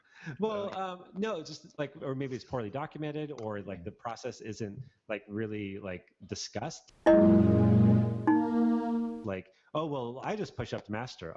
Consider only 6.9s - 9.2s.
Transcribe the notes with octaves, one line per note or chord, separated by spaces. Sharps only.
F#2 A#2 G#3 E4 D#5
A#3 D#4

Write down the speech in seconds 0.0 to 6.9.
well, um, no, just like, or maybe it's poorly documented, or like the process isn't like really like discussed.